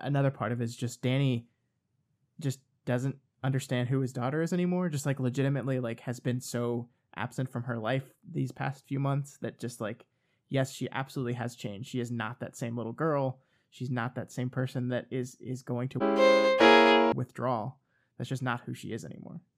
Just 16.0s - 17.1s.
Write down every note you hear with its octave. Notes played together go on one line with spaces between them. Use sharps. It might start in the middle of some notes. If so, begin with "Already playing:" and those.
Already playing: G#3 C#4 E4 G4
C5
A#3 E4 G#4 A#4 C#5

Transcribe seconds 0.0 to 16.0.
another part of it is just Danny just doesn't understand who his daughter is anymore. Just like legitimately, like has been so absent from her life these past few months that just like yes, she absolutely has changed. She is not that same little girl. She's not that same person that is is going to